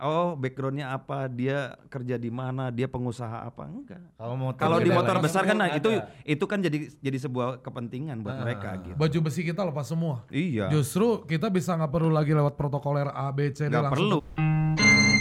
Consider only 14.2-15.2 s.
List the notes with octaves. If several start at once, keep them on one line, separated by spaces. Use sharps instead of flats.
D#3
A2 C#3 G#3 C7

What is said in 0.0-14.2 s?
Oh backgroundnya apa? Dia kerja di mana? Dia pengusaha apa? Enggak. Kalau motor Kalau di motor besar kan nah, itu itu kan jadi jadi sebuah kepentingan buat mereka gitu. Baju besi kita lepas semua. Iya. Justru kita bisa nggak perlu lagi lewat protokoler A, B, C, D langsung perlu.